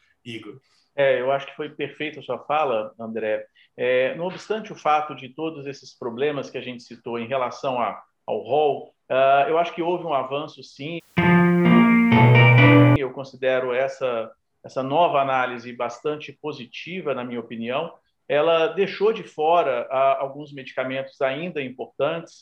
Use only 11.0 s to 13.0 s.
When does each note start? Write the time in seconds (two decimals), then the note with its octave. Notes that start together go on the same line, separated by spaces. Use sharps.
11.18 F3
11.65 A#3
12.12 B2 A4
12.35 A#4
12.58 D4 B4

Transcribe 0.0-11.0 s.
Igor. É, eu acho que foi perfeita a sua fala, André. É, não obstante o fato de todos esses problemas que a gente citou em relação a, ao rol, uh, eu acho que houve um avanço, sim.